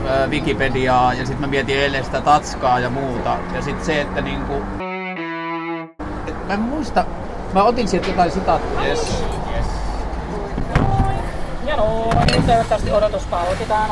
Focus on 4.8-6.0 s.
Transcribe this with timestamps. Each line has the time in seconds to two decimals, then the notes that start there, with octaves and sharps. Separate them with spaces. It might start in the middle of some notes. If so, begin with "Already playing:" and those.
Already playing: F#3
5.18 E3